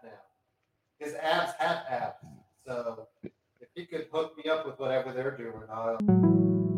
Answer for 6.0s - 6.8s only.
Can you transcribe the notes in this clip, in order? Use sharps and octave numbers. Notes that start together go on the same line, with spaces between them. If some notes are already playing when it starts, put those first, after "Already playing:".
Already playing: G#3
A2 F#3 F#4
E3 E4